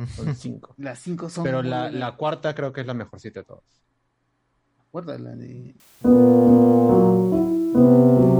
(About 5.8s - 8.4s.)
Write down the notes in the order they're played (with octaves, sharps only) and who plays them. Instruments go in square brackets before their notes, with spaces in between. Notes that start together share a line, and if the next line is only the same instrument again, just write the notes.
[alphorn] A#2 [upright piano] B3
[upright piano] B3
F#3
E4
[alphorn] C3 [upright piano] B3
[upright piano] F#3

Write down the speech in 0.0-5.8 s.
Son cinco. Las cinco son. Pero la, la cuarta creo que es la mejorcita de todas. Guarda, la de.